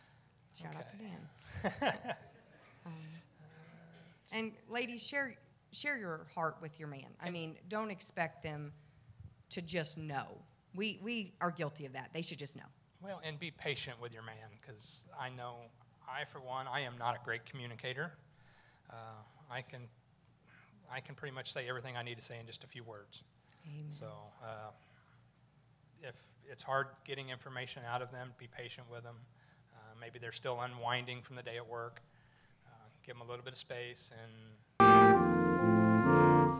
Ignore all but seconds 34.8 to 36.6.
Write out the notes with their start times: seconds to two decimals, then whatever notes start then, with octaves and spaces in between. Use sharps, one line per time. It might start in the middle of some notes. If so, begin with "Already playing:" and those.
Already playing: A2 F3 A#3 G4
35.13 F2 D#3 A#3 F4
35.57 A2 F3 C4
36.03 F2 D3 F3 A#3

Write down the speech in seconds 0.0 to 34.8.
Shout out to Dan. um, and ladies, share share your heart with your man. I mean, don't expect them to just know. We we are guilty of that. They should just know. Well, and be patient with your man because I know I, for one, I am not a great communicator. Uh, I can, I can pretty much say everything I need to say in just a few words. Amen. So uh, if it's hard getting information out of them, be patient with them. Uh, maybe they're still unwinding from the day at work. Uh, give them a little bit of space and,